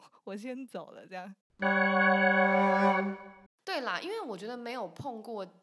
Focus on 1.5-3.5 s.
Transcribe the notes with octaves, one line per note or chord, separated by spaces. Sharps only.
G3 C#5 F#5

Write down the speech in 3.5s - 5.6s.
对啦，因为我觉得没有碰过，